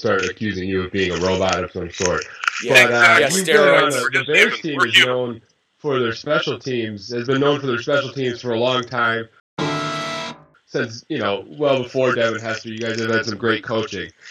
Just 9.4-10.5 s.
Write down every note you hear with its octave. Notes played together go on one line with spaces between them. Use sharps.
G#1 D3 A#3 E4 E5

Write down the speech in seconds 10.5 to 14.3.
Since, you know, well before Devin Hester, you guys have had some great coaching.